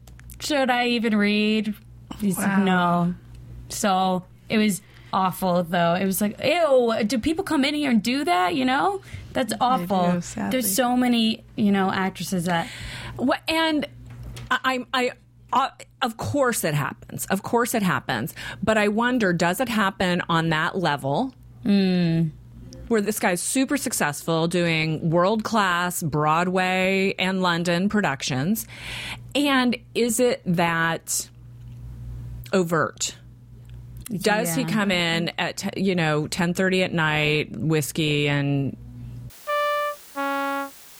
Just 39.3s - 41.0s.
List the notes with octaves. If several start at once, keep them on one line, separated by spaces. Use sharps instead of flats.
D5
C#4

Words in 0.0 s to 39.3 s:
Should I even read? He's like, no. So it was awful, though. It was like, ew. Do people come in here and do that? You know, that's awful. do. There's so many, you know, actresses that. Well, and I, I, uh, of course it happens. Of course it happens. But I wonder, does it happen on that level? Where this guy's super successful doing world class Broadway and London productions. And is it that overt? Does he come in at, t- you know, 1030 at night, whiskey, and